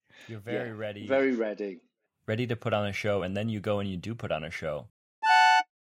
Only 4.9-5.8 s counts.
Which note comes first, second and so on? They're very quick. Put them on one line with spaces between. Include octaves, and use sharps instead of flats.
A5 F#6 F#5